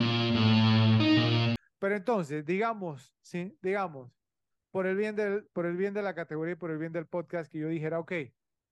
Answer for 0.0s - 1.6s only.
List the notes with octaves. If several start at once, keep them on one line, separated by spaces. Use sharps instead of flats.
A#2
A2
D#4
A#2